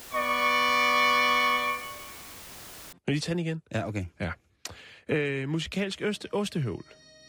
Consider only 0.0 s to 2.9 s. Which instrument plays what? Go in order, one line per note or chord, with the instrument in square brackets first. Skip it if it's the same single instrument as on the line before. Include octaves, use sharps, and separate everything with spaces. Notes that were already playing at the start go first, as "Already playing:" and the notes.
[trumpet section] B3 D5 C#6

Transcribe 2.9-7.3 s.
Vil I lige tage den igen? Ja, okay. Øh, musikalsk oste, ostehøvl.